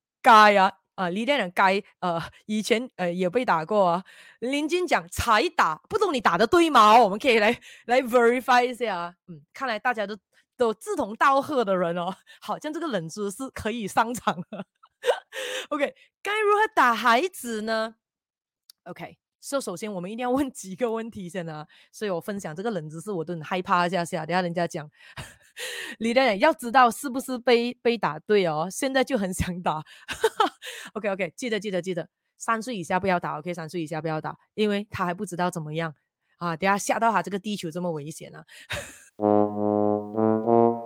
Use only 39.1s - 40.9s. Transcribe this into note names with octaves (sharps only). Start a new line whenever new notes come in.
G#2
G#2
A2
A#2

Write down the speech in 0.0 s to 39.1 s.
该啊，啊，李亮讲该，呃，以前呃也被打过啊。林金讲才打，不懂你打的对吗？我们可以来来 verify 一下啊。嗯，看来大家都都志同道合的人哦，好像这个冷知识可以上场了。OK，该如何打孩子呢？OK，所以首先我们一定要问几个问题先啊，所以我分享这个冷知识，我都很害怕一下下，等下人家讲，你的人要知道是不是被被打对哦，现在就很想打。OK OK，记得记得记得，三岁以下不要打，OK，三岁以下不要打，因为他还不知道怎么样 啊，等下吓到他这个地球这么危险啊，